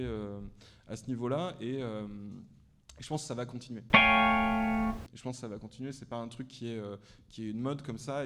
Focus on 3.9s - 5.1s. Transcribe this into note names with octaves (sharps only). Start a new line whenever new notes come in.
A3 C#5 F5 G5 G#5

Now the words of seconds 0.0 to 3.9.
euh, à ce niveau-là. Et euh, je pense que ça va continuer.